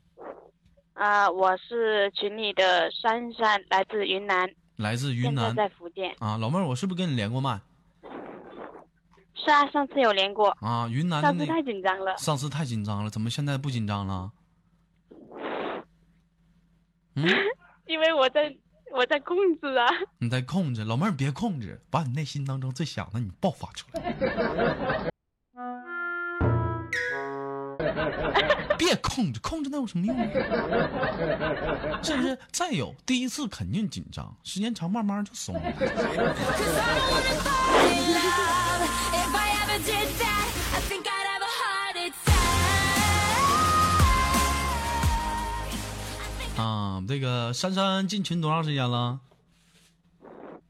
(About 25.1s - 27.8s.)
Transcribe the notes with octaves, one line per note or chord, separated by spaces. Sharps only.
B3
F4
F2 A#2 E4
B4 G#6 A#6
C#3